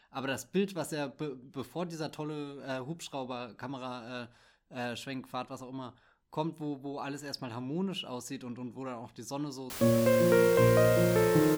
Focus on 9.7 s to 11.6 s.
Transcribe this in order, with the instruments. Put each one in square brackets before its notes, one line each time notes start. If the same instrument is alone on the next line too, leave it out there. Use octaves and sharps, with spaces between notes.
[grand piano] A#2 [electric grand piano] C#5
[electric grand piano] C5
[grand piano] F3
[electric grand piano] A#4
[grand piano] A#1 [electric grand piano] C5
[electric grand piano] D#5
[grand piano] F3
[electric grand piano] A4
[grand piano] D#3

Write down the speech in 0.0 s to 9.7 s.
aber das Bild, was er be bevor dieser tolle äh, Hubschrauber, Kamera, äh, äh, Schwenkfahrt, was auch immer, kommt, wo, wo alles erstmal harmonisch aussieht und, und wo dann auch die Sonne so,